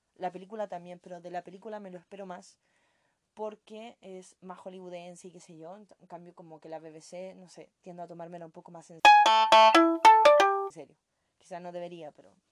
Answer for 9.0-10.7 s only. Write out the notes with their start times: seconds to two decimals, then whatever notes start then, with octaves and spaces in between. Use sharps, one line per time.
9.05 G#5
9.26 A3
9.52 A3
9.75 E4
10.05 A4
10.25 D5
10.40 G4